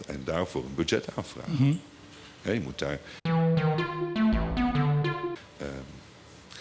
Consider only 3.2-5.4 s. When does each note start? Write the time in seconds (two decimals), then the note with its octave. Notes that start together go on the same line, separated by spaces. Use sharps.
3.25 E3
3.57 D#3
3.78 F4
4.16 A3
4.33 A1
4.57 B3
4.75 D3
5.04 F4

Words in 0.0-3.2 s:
En daarvoor een budget aanvragen. Mhm. Hè, je moet daar